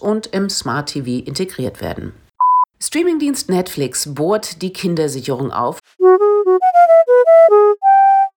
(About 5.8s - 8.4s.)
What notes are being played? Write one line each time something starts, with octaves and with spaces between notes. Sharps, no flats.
F#4
G#4
F#4
F#5
F5
E5
B4
E5
G#4
G5